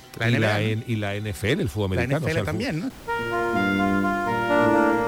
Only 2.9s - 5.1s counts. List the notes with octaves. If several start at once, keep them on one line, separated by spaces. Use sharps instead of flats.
A#4
A#2
F4
G2 F5
F4
F4
A#2 A#4
D4
A2
A#3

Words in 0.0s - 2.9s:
La y, NBA, la, ¿no? Y la NFL, el fútbol La americano. NFL también, ¿no?